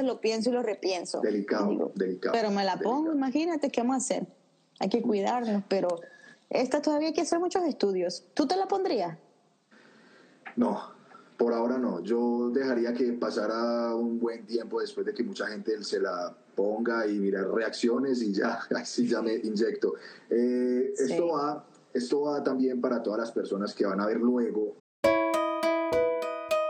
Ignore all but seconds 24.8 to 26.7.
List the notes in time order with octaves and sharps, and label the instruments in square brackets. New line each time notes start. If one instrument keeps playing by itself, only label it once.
[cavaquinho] E4 [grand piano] C#5
[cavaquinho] D#5
E4
[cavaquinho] E4 [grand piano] B4
[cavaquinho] D#5
D#5